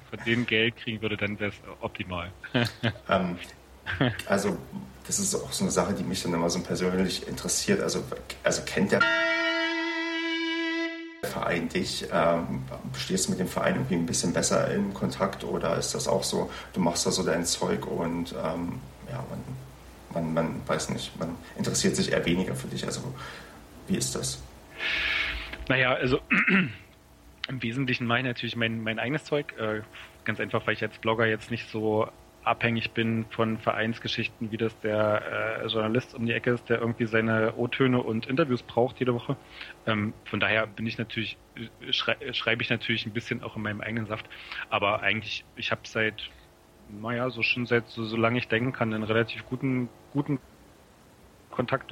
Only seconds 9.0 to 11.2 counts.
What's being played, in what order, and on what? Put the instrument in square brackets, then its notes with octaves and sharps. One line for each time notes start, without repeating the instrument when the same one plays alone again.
[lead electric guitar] E4 [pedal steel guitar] A#5 F6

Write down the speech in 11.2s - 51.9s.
Verein dich? Ähm, stehst du mit dem Verein irgendwie ein bisschen besser in Kontakt oder ist das auch so, du machst da so dein Zeug und ähm, ja, man, man, man weiß nicht, man interessiert sich eher weniger für dich. Also wie ist das? Naja, also im Wesentlichen mache ich natürlich mein, mein eigenes Zeug. Äh, ganz einfach, weil ich als Blogger jetzt nicht so abhängig bin von Vereinsgeschichten, wie das der äh, Journalist um die Ecke ist, der irgendwie seine O-Töne und Interviews braucht jede Woche. Ähm, von daher bin ich natürlich, schrei schreibe ich natürlich ein bisschen auch in meinem eigenen Saft. Aber eigentlich, ich habe seit, naja, so schon seit so, solange ich denken kann, einen relativ guten, guten Kontakt